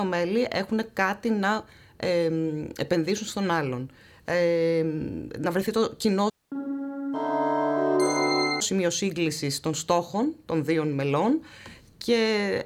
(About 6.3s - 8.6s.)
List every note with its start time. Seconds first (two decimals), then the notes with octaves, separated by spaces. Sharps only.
6.52 C#4
7.14 D3 D#4 E4 C6
7.77 F#4
7.99 B3 C4 C7